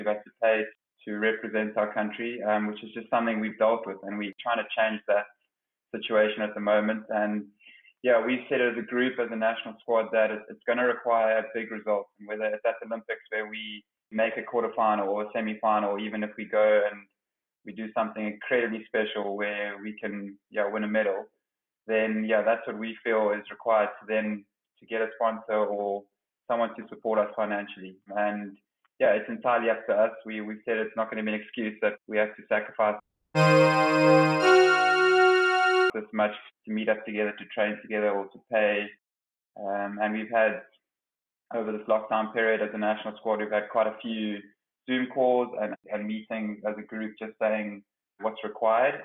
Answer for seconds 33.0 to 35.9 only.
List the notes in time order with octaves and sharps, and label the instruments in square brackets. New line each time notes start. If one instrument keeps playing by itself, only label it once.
[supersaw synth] D#3 C5 D#7
F#4 F6